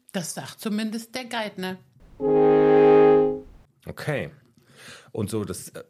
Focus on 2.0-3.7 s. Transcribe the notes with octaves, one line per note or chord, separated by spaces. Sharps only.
D#3 C4 G#4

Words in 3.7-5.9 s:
Okay. Und so das,